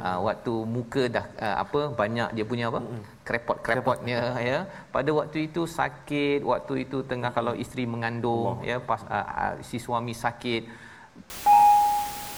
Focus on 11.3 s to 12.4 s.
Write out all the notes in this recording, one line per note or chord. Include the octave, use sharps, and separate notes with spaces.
G#5
A#5
G#5